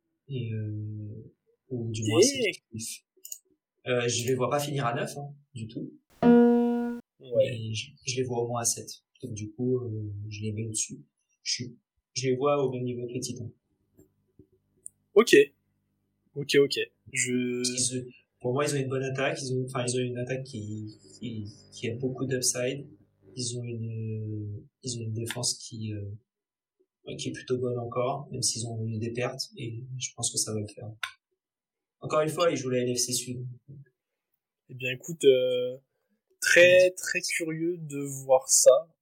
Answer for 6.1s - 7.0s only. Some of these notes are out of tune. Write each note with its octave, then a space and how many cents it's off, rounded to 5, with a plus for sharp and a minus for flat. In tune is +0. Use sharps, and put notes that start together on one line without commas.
A#3 +40